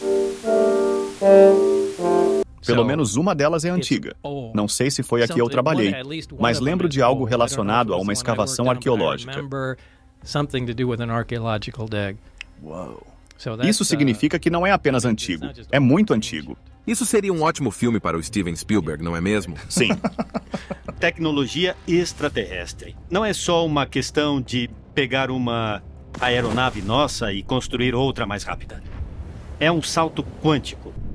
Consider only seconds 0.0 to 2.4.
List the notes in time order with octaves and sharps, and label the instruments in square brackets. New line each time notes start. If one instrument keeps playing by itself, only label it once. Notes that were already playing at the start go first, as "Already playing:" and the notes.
Already playing: [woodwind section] G3 A#3 D4 G4 A#4
[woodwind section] G3 A#3 D4 G4 A#4 [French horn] A3
[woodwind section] A2 A3 D#4 G4 [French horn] G3
[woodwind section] A2 A3 D#4 G4 [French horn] F3